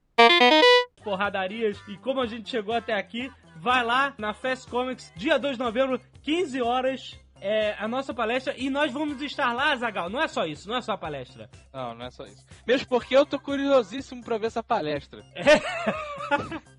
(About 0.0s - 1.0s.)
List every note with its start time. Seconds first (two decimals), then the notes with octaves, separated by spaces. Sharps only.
0.18 A#3
0.29 F4
0.40 B3
0.51 D#4
0.62 B4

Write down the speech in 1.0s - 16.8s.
porradarias e como a gente chegou até aqui, vai lá na Fast Comics, dia 2 de novembro, 15 horas. É a nossa palestra e nós vamos estar lá, Zagal. Não é só isso, não é só a palestra. Não, não é só isso. Mesmo porque eu tô curiosíssimo pra ver essa palestra.